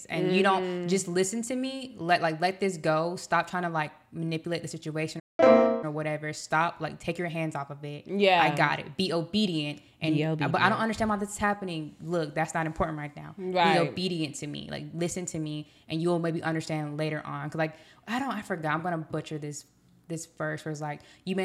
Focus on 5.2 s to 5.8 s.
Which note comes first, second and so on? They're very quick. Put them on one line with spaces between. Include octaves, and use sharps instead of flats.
E4 C4 A#3